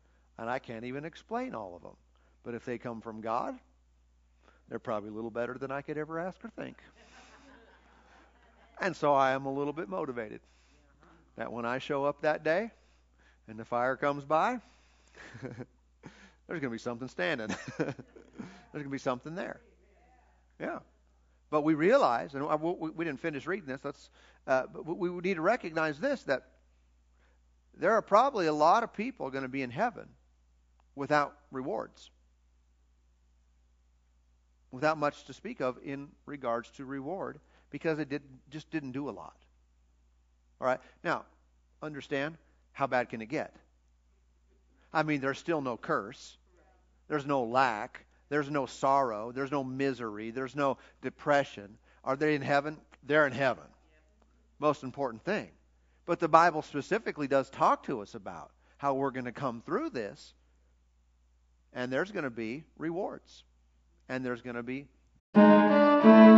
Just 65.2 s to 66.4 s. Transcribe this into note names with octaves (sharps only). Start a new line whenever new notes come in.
G#3 D#4
D4
A3 E4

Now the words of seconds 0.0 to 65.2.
And I can't even explain all of them. But if they come from God, they're probably a little better than I could ever ask or think. and so I am a little bit motivated that when I show up that day and the fire comes by, there's going to be something standing. there's going to be something there. Yeah. But we realize, and we didn't finish reading this, let's, uh, but we need to recognize this that there are probably a lot of people going to be in heaven without rewards, without much to speak of in regards to reward, because they did, just didn't do a lot. All right? Now, understand how bad can it get? I mean, there's still no curse, there's no lack, there's no sorrow. There's no misery. There's no depression. Are they in heaven? They're in heaven. Most important thing. But the Bible specifically does talk to us about how we're going to come through this. And there's going to be rewards. And there's going to be